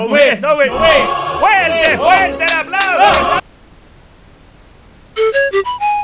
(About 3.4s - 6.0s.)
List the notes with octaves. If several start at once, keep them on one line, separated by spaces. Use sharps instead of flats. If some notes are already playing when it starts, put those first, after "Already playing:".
A4
C#5
G4
B5
G#5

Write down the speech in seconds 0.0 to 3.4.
no mujeres. fuerte, no, fuerte el aplauso. no,